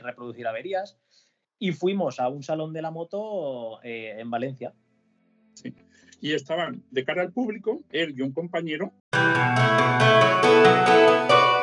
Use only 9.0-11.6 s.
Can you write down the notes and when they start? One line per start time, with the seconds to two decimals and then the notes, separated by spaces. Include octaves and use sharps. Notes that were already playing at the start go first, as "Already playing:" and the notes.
9.13 E3 G3
9.35 B2
9.56 A3 E4
9.78 B2
10.00 A3 E4
10.21 F#3
10.43 B3 E4 A4
10.65 F#3
10.86 B3 E4 A4
11.08 B3
11.29 F#4 B4 D5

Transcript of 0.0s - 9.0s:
reproducir averías y fuimos a un salón de la moto eh, en Valencia. Sí. Y estaban de cara al público, él y un compañero,